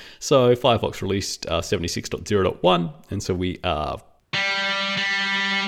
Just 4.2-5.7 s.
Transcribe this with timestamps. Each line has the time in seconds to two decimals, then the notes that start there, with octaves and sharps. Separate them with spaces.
4.34 G3
4.97 G3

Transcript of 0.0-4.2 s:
So Firefox released uh, 76.0.1, and so we uh,